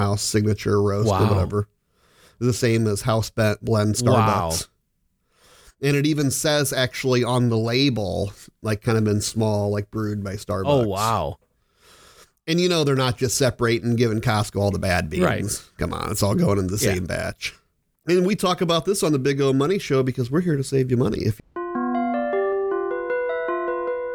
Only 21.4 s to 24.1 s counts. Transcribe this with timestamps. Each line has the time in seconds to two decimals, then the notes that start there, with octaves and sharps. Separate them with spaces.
21.56 F4
21.75 B3
21.95 F5
22.14 D5
22.33 G4
22.52 G4
22.71 F4
22.91 B4
23.10 B4
23.29 E5
23.48 F4
23.68 B4
23.87 B4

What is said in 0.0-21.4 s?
House signature roast or whatever. The same as House Bent Blend Starbucks. Wow. And it even says actually on the label, like kind of in small, like brewed by Starbucks. Oh, wow. And you know they're not just separating, giving Costco all the bad beans. Right. Come on, it's all going in the Yeah. same batch. And we talk about this on the Big O Money Show because we're here to save you money. If